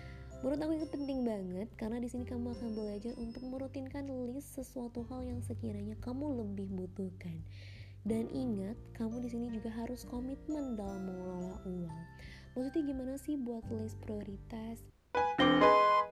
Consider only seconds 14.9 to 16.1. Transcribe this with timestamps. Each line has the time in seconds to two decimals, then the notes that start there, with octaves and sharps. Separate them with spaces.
15.15 B4 G#5
15.38 F1 C4 D4 D6 A#6 G7
15.61 G#4 B4 D#5 C6